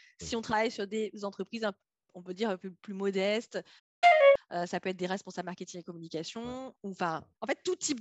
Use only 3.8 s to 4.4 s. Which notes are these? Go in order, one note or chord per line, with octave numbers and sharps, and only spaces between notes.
F5
D#5
C#5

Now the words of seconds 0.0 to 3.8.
Si on travaille sur des entreprises un on peut dire plus modeste.